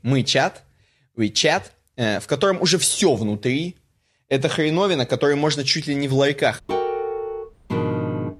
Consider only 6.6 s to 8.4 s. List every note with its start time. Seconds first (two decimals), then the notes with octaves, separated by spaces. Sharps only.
6.69 F#4 A4 A#4 D5 F#5 G5
7.70 G#2 B2 D#3 F3 G#3 D4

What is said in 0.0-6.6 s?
мы чат, WeChat, э, в котором уже все внутри, это хреновина, которую можно чуть ли не в ларьках